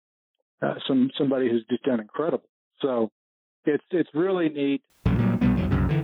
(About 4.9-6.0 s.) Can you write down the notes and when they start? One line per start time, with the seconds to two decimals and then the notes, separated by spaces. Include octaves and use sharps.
5.05 A#1 F#2 D3
5.18 A#2 F#3 G3
5.41 B1 B2 G3 B3
5.57 B1 E2 G#2 F#3
5.71 C2 F#2 C#3
5.89 D3 E3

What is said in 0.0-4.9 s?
uh, some, somebody who's just done incredible. So it's, it's really neat.